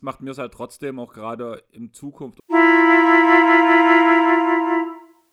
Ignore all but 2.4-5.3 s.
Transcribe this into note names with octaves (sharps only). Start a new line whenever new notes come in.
E4 F4 A#5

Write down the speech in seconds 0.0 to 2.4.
macht mir es halt trotzdem auch gerade in Zukunft